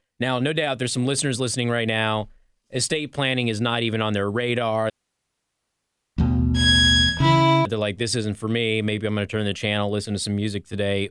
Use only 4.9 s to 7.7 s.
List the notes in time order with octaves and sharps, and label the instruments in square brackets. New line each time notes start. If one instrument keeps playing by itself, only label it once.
[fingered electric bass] A1 D#2 B2
[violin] G#6
[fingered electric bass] C#3 E3 [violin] E4